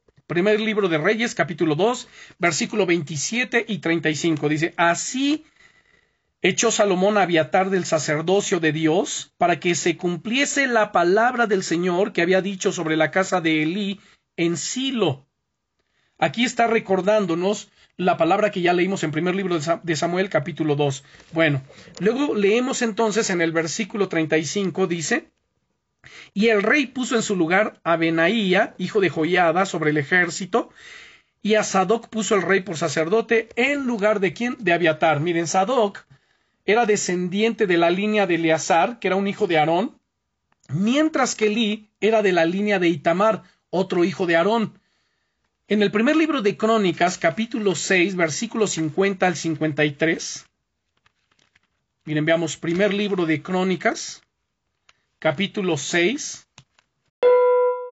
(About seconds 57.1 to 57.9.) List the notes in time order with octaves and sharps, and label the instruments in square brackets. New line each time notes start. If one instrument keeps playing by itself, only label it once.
[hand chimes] B4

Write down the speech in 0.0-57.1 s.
primer libro de Reyes, capítulo 2, versículo 27 y 35, dice, así echó Salomón a Abiatar del sacerdocio de Dios para que se cumpliese la palabra del Señor que había dicho sobre la casa de Elí en Silo. Aquí está recordándonos la palabra que ya leímos en primer libro de Samuel capítulo 2. Bueno, luego leemos entonces en el versículo 35 dice, y el rey puso en su lugar a Benaía, hijo de Joiada, sobre el ejército, y a Sadoc puso el rey por sacerdote en lugar de quién? De Abiatar. Miren, Sadoc era descendiente de la línea de Eleazar, que era un hijo de Aarón, mientras que Elí era de la línea de Itamar, otro hijo de Aarón. En el primer libro de Crónicas, capítulo 6, versículos 50 al 53. Miren, veamos, primer libro de Crónicas, capítulo 6.